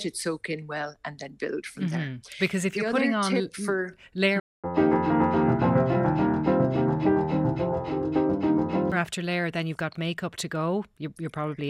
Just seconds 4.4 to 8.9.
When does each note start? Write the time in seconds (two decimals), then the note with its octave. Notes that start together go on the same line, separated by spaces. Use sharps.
4.64 F2
4.77 D#3 A#3 D#4 G4
4.91 F2
5.06 D#3 A#3
5.20 F2
5.33 D#3 A#3 G4
5.48 C2
5.61 A#2 F3 C4
5.75 C3
5.90 G3 C4 F4
6.04 D#2
6.18 D#3 G3 A#3
6.33 D#3
6.46 G3 C4 F4
6.60 C3
6.74 D#3 A#3 G4
6.88 D#2
7.02 D#3 G3 D#4 G4
7.16 D#2
7.31 D#3 G3 C4
7.44 C2
7.59 C3 F3
7.72 F2
7.87 D#3 C4 G4
8.01 D#3
8.15 C4 D#4 G4
8.29 G2
8.43 D#3 A#3 D#4 G4
8.57 F2
8.72 D#3 G3 C4 F4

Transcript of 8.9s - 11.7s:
hmm. after layer, then you've got makeup to go. You're, you're probably